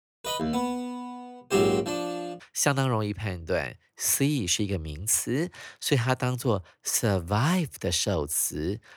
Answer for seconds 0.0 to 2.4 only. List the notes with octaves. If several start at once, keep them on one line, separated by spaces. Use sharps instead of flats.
B4 D#5 B5
D#2
B3
A#1 G#2 F#3 C4 G4 C5
F3 D4